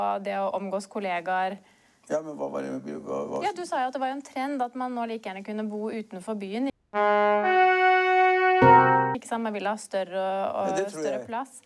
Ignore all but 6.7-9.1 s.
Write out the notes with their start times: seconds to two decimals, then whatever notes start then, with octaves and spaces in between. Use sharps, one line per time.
6.95 G#3
7.44 F#4 F#5
8.62 C3 C4 A#4